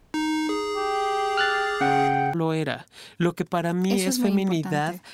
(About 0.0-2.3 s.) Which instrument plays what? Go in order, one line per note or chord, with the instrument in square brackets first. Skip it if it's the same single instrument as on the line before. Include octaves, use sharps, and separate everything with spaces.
[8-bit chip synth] D#4
G#4
[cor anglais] G4
[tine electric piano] F6 F#6 A6
[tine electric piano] C#3 F#5 [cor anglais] G5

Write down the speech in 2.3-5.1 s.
lo era. Lo que para mí es, feminidad,